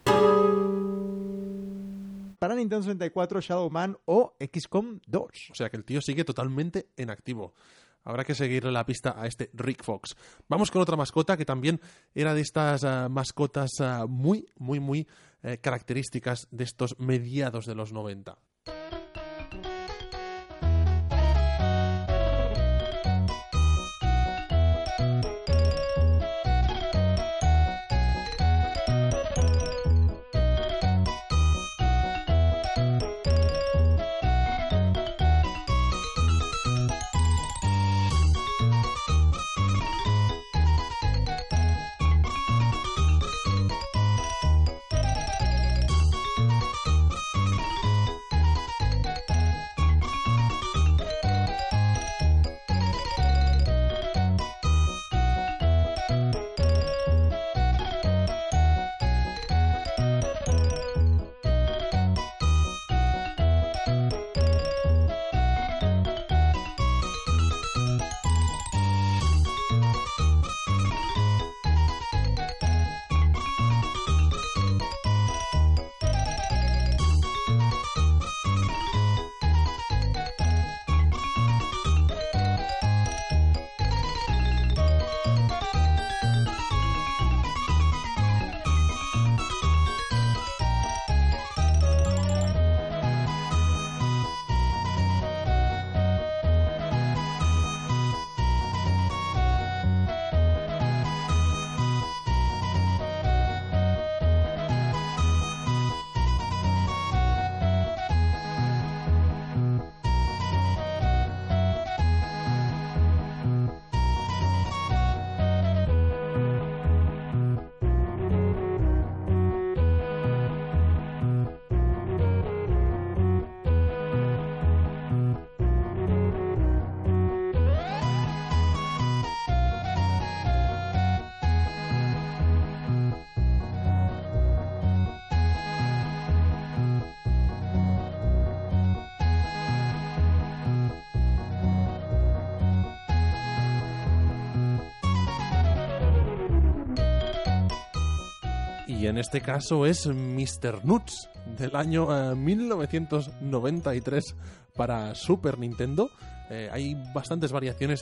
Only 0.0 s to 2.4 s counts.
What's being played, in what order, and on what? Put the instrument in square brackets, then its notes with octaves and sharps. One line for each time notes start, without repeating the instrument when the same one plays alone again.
[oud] G3 G#4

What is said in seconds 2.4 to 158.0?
para Nintendo 64 Shadow Man o XCOM 2 O sea que el tío sigue totalmente en activo. Habrá que seguirle la pista a este Rick Fox. Vamos con otra mascota que también era de estas ah, mascotas ah, muy, muy, muy eh, características de estos mediados de los 90. Y en este caso es Mr. Nuts del año eh, 1993 para Super Nintendo. Eh, hay bastantes variaciones